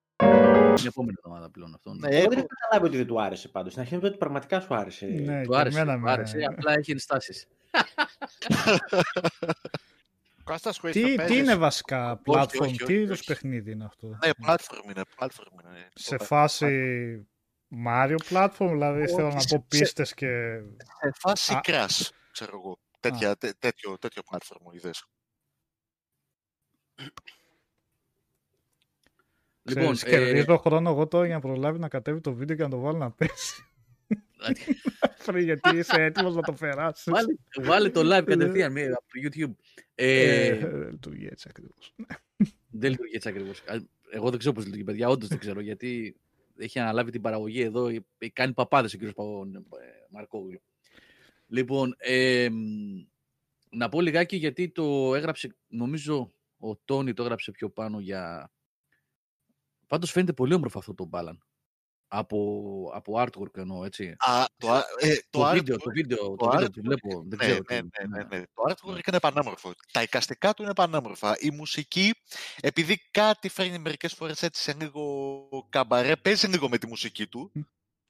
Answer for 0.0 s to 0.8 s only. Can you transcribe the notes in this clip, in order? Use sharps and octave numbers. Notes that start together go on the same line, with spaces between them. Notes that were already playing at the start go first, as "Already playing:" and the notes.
G#2 G3 A#3 C#5
B4
G4
G#4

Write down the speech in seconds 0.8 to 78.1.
Την επόμενη εβδομάδα πλέον αυτό. Ναι. Εγώ δεν έχω καταλάβει ότι δεν του άρεσε πάντως. Στην αρχή ότι πραγματικά σου άρεσε. Ναι, του άρεσε, του άρεσε, απλά έχει ενστάσεις. Τι, τι είναι βασικά platform, τι είδους παιχνίδι είναι αυτό; Ναι, platform είναι. Platform είναι. Σε φάση Mario platform, δηλαδή θέλω να πω πίστες και... Σε φάση crash, ξέρω εγώ. Τέτοια, τέτοιο, τέτοιο platform είδες. Λοιπόν, Ξέρεις, ε... κερδίζω χρόνο εγώ τώρα για να προλάβει να κατέβει το βίντεο και να το βάλω να πέσει. γιατί είσαι έτοιμος να το περάσει. Βάλε, βάλε το live κατευθείαν από το YouTube. Ε, ε, δεν λειτουργεί έτσι ακριβώς. δεν λειτουργεί έτσι ακριβώς. Εγώ δεν ξέρω πώς λειτουργεί, παιδιά. Όντως δεν ξέρω, γιατί έχει αναλάβει την παραγωγή εδώ. Κάνει παπάδες ο κ. Μαρκόγλου. Λοιπόν, ε, να πω λιγάκι γιατί το έγραψε, νομίζω ο Τόνι το έγραψε πιο πάνω για... Πάντως φαίνεται πολύ όμορφο αυτό το μπάλαν από, από artwork εννοώ, έτσι. Α, το, ε, το, το, βίντεο, το βίντεο, το, το βίντεο που βλέπω, δεν ναι, ξέρω. Ναι, ναι, ναι, ναι, Το artwork είναι πανέμορφο. Τα εικαστικά του είναι πανέμορφα. Η μουσική, επειδή κάτι φέρνει μερικές φορές έτσι σε λίγο καμπαρέ, παίζει λίγο με τη μουσική του.